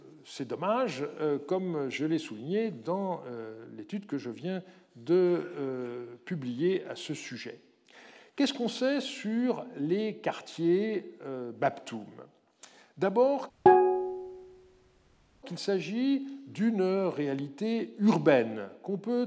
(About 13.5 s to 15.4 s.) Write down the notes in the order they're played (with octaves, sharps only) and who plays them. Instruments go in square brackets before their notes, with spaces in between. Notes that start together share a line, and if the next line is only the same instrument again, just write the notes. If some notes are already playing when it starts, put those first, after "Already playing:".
[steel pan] F#4 G#5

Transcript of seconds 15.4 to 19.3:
qu'il s'agit d'une réalité urbaine qu'on peut